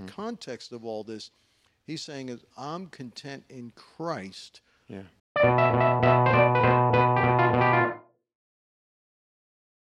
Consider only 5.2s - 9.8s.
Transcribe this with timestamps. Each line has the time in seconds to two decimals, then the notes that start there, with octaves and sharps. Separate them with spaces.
5.36 D5
5.43 B2
5.58 E5
5.73 B2
5.80 E5
6.03 B2 E5
6.26 C5
6.33 B2 D5
6.55 B4
6.63 B2 C5
6.93 B2 B4
7.16 G4
7.23 B2
7.39 F4
7.53 B2
7.61 G4
7.73 F4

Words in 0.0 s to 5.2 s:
context of all this, he's saying, is, I'm content in Christ Yeah.